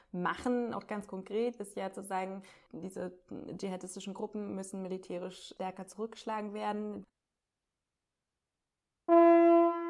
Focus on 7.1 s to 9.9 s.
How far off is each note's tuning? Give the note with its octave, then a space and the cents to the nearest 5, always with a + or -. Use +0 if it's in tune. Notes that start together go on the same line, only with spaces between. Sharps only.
E4 +45